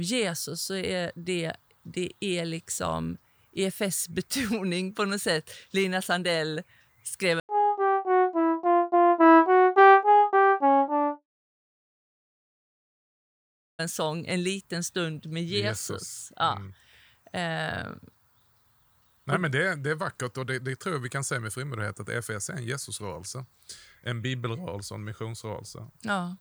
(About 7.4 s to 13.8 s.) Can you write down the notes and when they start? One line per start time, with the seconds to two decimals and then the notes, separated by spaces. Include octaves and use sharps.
7.51 G#4
7.78 G4
8.06 F#4
8.35 E4
8.64 F4
8.92 F4
9.20 E4
9.48 F#4
9.77 G4
10.05 G#4
10.33 G4
10.62 C#4
10.90 D4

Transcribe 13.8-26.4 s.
en sång, En liten stund med Jesus. Jesus. Ja. Mm. Uh, Nej, men det, det är vackert och det, det tror jag vi kan säga med frimodighet att EFS är en Jesusrörelse. En bibelrörelse och en missionsrörelse. ja.